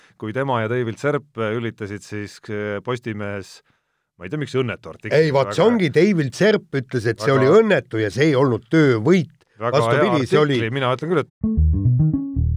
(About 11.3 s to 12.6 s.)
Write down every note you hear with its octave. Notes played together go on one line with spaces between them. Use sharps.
A3
D#2
G2
B2
D#3
C#4
D#1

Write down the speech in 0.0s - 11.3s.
kui tema ja David Serp ülitasid siis Postimehes ma ei tea, miks õnnetu artikkel. ei, vaat see ongi, David Serp ütles, et see väga... oli õnnetu ja see ei olnud töövõit väga hea artikli oli..., mina ütlen küll, et